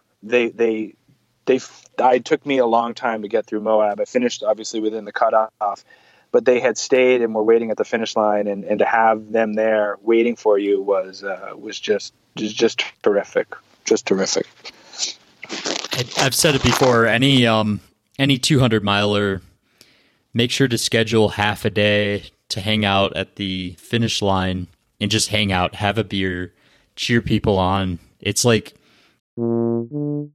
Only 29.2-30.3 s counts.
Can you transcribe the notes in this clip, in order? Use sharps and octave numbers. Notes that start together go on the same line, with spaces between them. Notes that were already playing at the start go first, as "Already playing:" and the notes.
A#2
D3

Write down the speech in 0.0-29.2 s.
They they they. I took me a long time to get through Moab. I finished obviously within the cutoff, but they had stayed and were waiting at the finish line, and, and to have them there waiting for you was uh, was just just terrific, just terrific. I've said it before. Any um, any 200 miler, make sure to schedule half a day to hang out at the finish line and just hang out, have a beer, cheer people on. It's like